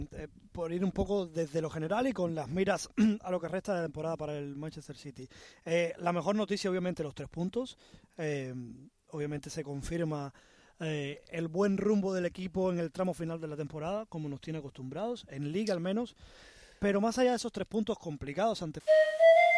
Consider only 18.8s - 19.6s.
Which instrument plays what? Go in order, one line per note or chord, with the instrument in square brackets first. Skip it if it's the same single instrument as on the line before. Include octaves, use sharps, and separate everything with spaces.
[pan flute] D#5
E5
F5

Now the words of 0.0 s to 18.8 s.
eh, por ir un poco desde lo general y con las miras a lo que resta de temporada para el Manchester City. Eh, la mejor noticia, obviamente, los tres puntos. obviamente se confirma el buen rumbo del equipo en el tramo final de la temporada, como nos tiene acostumbrados, en liga al menos. Pero más allá de esos tres puntos complicados ante